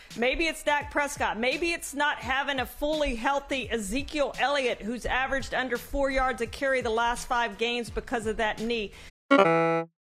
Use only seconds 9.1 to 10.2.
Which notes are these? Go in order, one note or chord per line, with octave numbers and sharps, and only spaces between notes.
C#4
G3
E3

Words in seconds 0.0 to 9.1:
Maybe it's Dak Prescott. Maybe it's not having a fully healthy Ezekiel Elliott who's averaged under four yards a carry the last five games because of that knee.